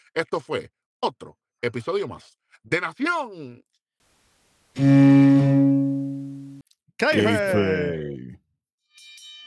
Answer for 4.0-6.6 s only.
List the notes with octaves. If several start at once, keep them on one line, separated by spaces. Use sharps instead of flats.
C#3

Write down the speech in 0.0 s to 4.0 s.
Esto fue otro episodio más de Nación.